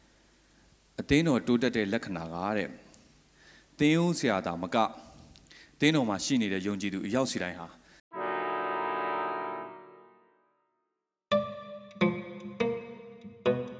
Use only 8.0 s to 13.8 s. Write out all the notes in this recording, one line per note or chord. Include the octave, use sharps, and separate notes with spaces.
A#2 D3 F#3 G3 D#4 E4
D5
F3
A#3
B2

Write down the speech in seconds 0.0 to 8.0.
အသင်းတော်တိုးတက်တဲ့လက္ခဏာကတဲ့တင်းအောင်ဆရာသာမကတင်းတော်မှာရှိနေတဲ့ယုံကြည်သူအရောက်စီတိုင်းဟာ